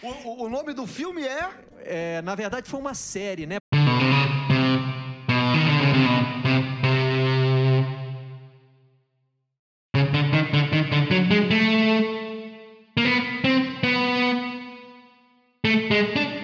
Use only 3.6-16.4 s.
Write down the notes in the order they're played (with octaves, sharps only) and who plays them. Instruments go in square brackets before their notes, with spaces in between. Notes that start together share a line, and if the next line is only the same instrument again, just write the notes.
[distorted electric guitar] D3
B2
C3
C#3
C3
B2
D#3
D3
C#3
C3
B2
C3
C3
C#3
D3
D#3
D3
D#3
D3
F#3
G#3
A3
A#3
B3
C4
B3
A3
G#3
D4